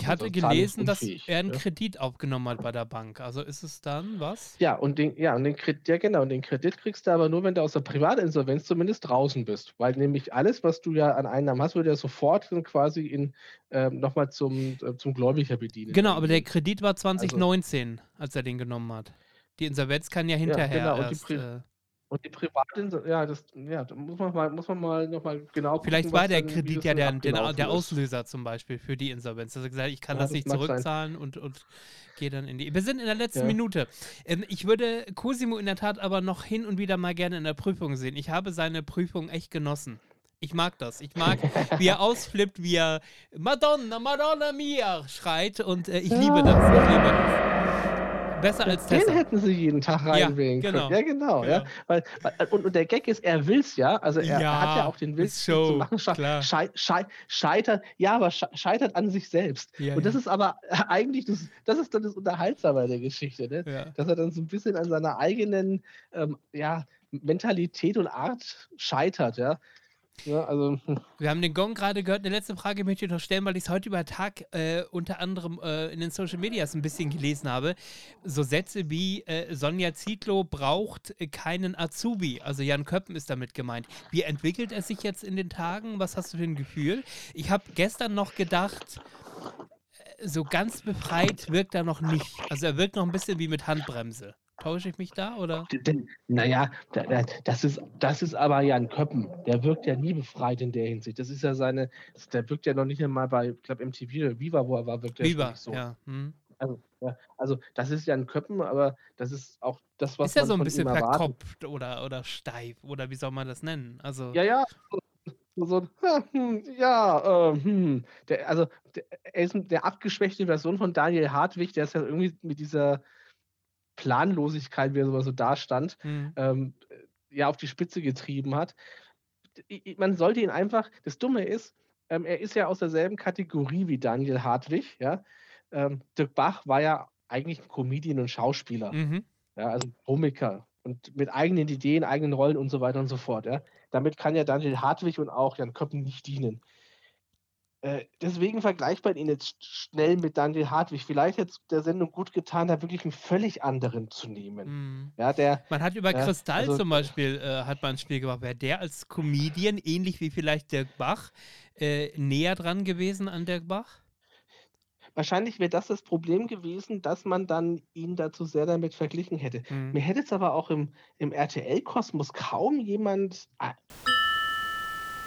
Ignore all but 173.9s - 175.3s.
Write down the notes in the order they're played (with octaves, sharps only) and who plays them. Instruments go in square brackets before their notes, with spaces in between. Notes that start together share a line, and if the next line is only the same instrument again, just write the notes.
[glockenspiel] E6 A6 F#7 G7